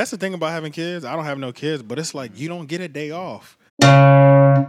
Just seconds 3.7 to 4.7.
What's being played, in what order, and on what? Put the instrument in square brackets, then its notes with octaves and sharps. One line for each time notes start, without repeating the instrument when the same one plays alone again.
[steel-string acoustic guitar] C#3 [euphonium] C#4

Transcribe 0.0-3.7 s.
That's the thing about having kids. I don't have no kids, but it's like you don't get a day off.